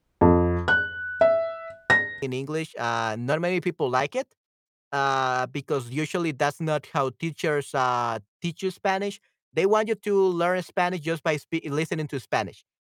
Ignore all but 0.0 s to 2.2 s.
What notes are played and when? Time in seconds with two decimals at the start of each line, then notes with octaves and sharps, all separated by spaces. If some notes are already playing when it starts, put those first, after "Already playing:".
0.21 F2
0.68 F#6
1.21 E5
1.90 A#6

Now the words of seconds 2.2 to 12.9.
in English. Uh, not many people like it uh, because usually that's not how teachers uh, teach you Spanish. They want you to learn Spanish just by listening to Spanish.